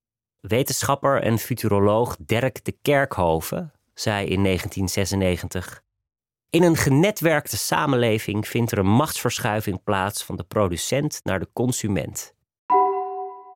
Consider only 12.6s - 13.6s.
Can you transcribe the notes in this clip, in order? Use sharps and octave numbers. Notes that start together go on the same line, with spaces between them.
G4 F#5 B5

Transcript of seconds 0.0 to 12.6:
Wetenschapper en futuroloog Dirk de Kerkhoven zei in 1996: In een genetwerkte samenleving vindt er een machtsverschuiving plaats van de producent naar de consument